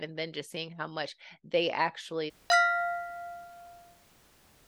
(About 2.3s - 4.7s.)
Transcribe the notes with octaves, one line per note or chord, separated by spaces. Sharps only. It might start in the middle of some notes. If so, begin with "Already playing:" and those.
F5 F6 B6